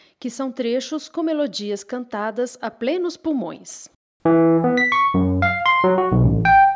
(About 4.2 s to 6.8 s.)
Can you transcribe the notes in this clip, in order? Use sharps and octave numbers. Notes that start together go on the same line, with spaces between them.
E3
B3
B6
C#6
F#2
F5
C6
F#3
F#4
B1
A1
G5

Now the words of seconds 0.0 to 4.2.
que são trechos com melodias cantadas a plenos pulmões.